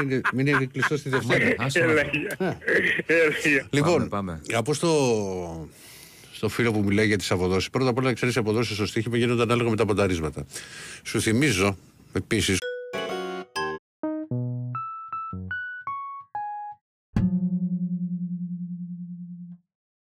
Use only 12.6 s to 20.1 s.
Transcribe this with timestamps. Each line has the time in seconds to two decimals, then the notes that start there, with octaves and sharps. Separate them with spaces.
12.62 B4
12.93 F#2 A3 C4 C#4 F#4 G#4 D7 F#7
13.09 F#3 C#4 F4 F#4 D#5
13.56 D#2 G5 A5 C6 G#6
14.03 D#4
14.31 B2
14.75 E6
15.13 E6
15.33 F#2
15.51 F#6
15.87 C#6
16.35 G#5
17.16 F3 F#3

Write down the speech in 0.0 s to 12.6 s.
είναι, μην είναι κλειστός στη Δευτέρα. Άσε να- Έλεγε. Έλεγε. λοιπόν, πάμε. από στο, στο φίλο που μιλάει για τις αποδόσεις. Πρώτα απ' όλα ξέρεις οι αποδόσεις στο στοίχημα γίνονται ανάλογα με τα πονταρίσματα. Σου θυμίζω επίσης